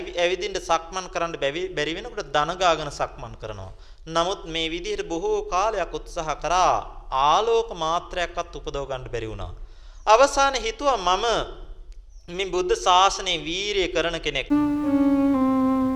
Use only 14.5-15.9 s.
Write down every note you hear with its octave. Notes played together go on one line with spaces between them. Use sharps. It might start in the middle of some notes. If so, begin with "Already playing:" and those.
Already playing: D4
C#4
C4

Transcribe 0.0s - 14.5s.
ඇවිදින්න සක්මන් කරන්න බැරි වෙනකොට දන ගාගෙන සක්මන් කරනවා. නමුත් මේ විදිහට බොහෝ කාලයක් උත්සාහ කරා ආලෝක මාත්‍රයක්වත් උපදව ගන්න බැරි වුණා. අවසානයේ හිතුවා මම මේ බුද්ධ ශාසනයේ වීරිය කරන කෙනෙක්.